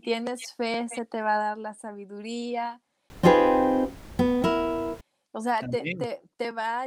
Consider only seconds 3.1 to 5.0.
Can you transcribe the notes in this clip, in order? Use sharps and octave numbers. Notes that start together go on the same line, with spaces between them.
C4 D#4 F4 G4 G#4 B4
B3
E4 A#4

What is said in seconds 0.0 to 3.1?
tienes fe, se te va a dar la sabiduría.